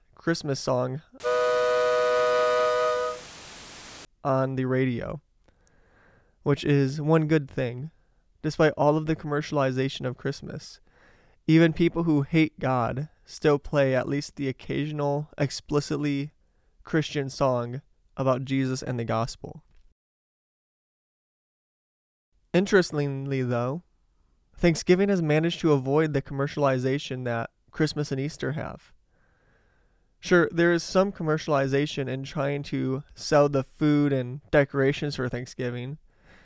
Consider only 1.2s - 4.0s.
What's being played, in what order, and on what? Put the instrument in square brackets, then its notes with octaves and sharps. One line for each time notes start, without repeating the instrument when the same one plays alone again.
[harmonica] B4 D#5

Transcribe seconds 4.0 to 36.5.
on the radio, which is one good thing. Despite all of the commercialization of Christmas, even people who hate God still play at least the occasional explicitly Christian song about Jesus and the gospel. Interestingly, though, Thanksgiving has managed to avoid the commercialization that Christmas and Easter have. Sure, there is some commercialization in trying to sell the food and decorations for Thanksgiving,